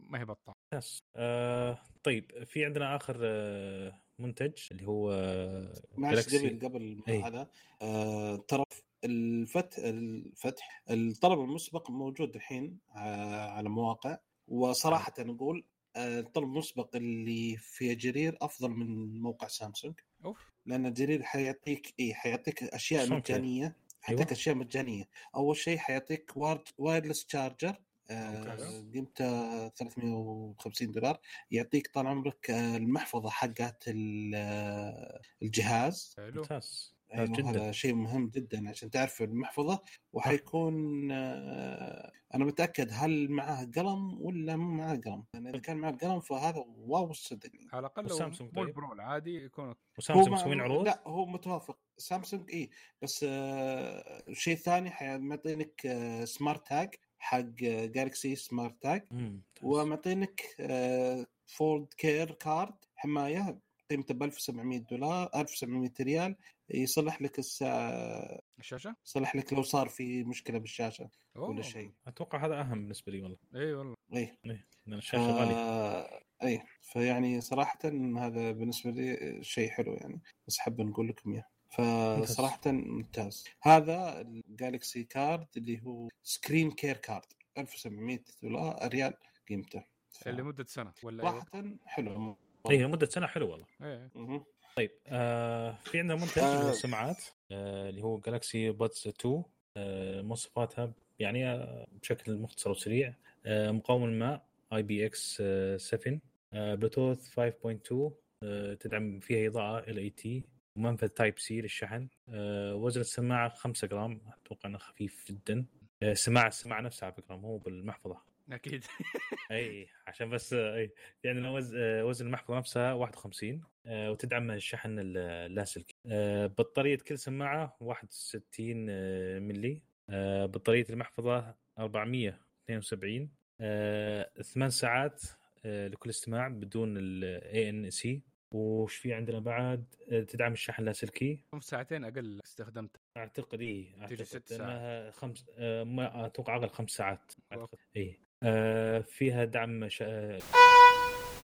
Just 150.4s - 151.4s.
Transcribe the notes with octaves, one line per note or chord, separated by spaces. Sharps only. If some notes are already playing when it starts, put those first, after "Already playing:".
B4